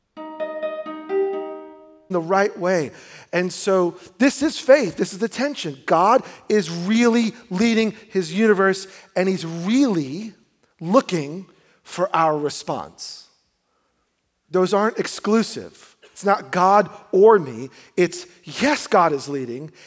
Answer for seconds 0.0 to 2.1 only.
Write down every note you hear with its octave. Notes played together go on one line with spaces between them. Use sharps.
D#4
D#5
D#5
D#4
G4
D#4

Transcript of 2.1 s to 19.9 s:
the right way. And so this is faith. This is the tension. God is really leading his universe, and he's really looking for our response. Those aren't exclusive. It's not God or me. It's yes, God is leading,